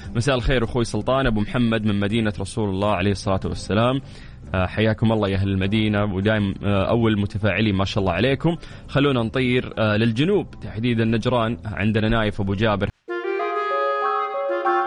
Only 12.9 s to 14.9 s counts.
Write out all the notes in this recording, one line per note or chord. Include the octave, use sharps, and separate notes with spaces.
F4 A#4
G4
G#4 F5 C6
G#4
C#5
G5 C#6 E6 G6
C#5
F4
F4 G5 C#6 E6 G6